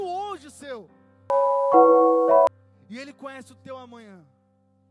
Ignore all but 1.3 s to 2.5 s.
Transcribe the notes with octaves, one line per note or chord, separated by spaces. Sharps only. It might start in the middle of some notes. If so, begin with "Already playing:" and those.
Already playing: C#5 G#5 B5
E4 B4 F#5 C#6
C#5 E5 B5